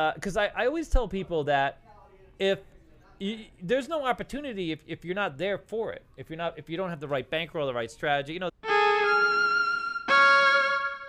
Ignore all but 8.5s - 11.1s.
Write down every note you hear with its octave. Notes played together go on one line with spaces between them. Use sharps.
G#4 A4
F6
C#5 F6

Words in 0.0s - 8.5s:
because I, I always tell people that if you, there's no opportunity if, if you're not there for it. If you're not if you don't have the right bankroll the right strategy you know